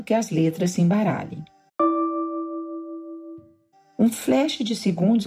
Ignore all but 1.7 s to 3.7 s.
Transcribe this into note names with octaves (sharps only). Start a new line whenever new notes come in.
E4 D5 D6